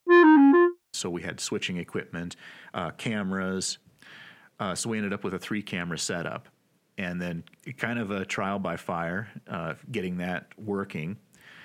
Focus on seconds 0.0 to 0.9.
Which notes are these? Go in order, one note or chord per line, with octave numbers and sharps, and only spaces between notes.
F4
D#4
C#4
F4